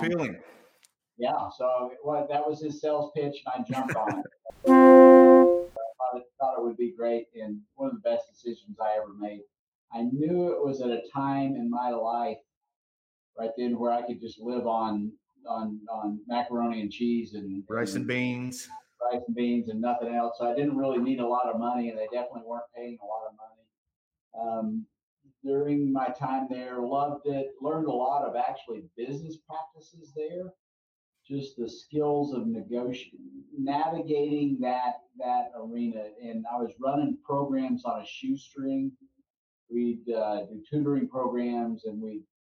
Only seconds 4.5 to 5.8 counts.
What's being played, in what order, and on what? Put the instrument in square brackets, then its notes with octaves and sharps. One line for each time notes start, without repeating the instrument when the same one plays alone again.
[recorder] C4 [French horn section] F4 C5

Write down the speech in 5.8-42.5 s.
thought it, thought it would be great and one of the best decisions I ever made. I knew it was at a time in my life right then where I could just live on on on macaroni and cheese and rice and, and beans, rice and beans, and nothing else. So I didn't really need a lot of money, and they definitely weren't paying a lot of money. Um, during my time there, loved it. Learned a lot of actually business practices there just the skills of negotiating, navigating that that arena. And I was running programs on a shoestring. We'd uh, do tutoring programs, and we'd